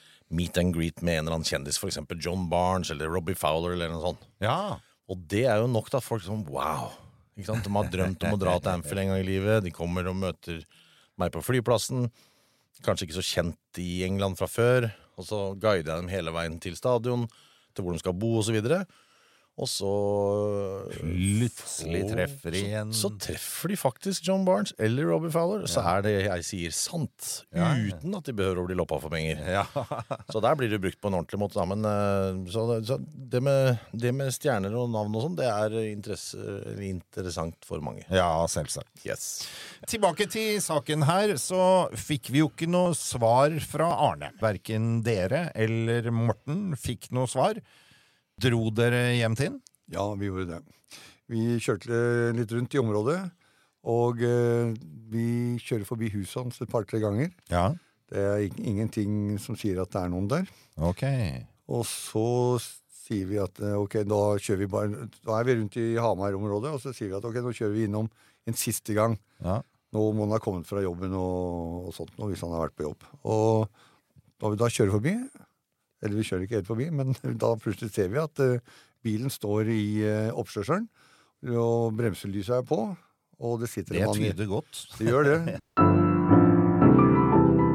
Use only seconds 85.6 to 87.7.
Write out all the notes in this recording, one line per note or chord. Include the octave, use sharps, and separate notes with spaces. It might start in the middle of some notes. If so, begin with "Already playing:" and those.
G1 G2 F3 E6
A1 G2 F3
D2 C3 E3 G3 E6
D6
B5
E2 C3 E3 G3 A5
B5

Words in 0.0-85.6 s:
meet and greet med en eller annen kjendis, for eksempel John Barnes eller Robbie Fowler eller noe sånt. Ja. Og det er jo nok til at folk sånn wow. Ikke sant? De har drømt om å dra til Anfield en gang i livet. De kommer og møter meg på flyplassen. Kanskje ikke så kjent i England fra før. Og så guider jeg dem hele veien til stadion, til hvor de skal bo osv. Og så Plutselig treffer de en så, så treffer de faktisk John Barnes eller Robbie Fowler. Så er det jeg sier sant. Uten at de behøver å bli loppa for penger. Ja. Så der blir det brukt på en ordentlig måte. Da. Men eh, så, så det, med, det med stjerner og navn og sånn, det er interessant for mange. ja, selvsagt. Yes. Tilbake til saken her, så fikk vi jo ikke noe svar fra Arne. Verken dere eller Morten fikk noe svar. Dro dere hjem til den? Ja, vi gjorde det. Vi kjørte litt rundt i området, og eh, vi kjører forbi huset hans et par-tre ganger. Ja. Det er ingenting som sier at det er noen der. Ok. Og så sier vi at eh, ok, da kjører vi bare Da er vi rundt i Hamar-området, og så sier vi at ok, nå kjører vi innom en siste gang. Ja. Nå må han ha kommet fra jobben og, og sånt, nå, hvis han har vært på jobb. Og da vi da kjører forbi, eller vi kjører ikke helt forbi, men da plutselig ser vi at eh, bilen står i uh, oppkjørselen, og bremselyset er på, og det sitter Det en mann i tyder godt. Det gjør det.